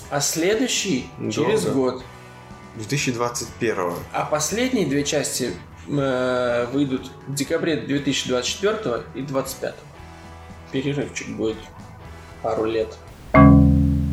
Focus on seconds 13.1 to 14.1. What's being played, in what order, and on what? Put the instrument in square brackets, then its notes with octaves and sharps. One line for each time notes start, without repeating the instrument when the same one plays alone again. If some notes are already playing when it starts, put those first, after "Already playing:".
[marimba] D#2 C#3 E3 G#3 C#4